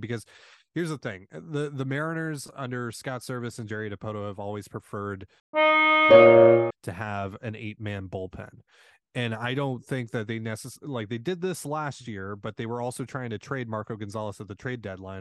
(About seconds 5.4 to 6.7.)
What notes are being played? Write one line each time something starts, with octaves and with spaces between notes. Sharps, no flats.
D#4
A#2 C#5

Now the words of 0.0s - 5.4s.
Because here's the thing the the mariners under Scott Servais and jerry dipoto have always preferred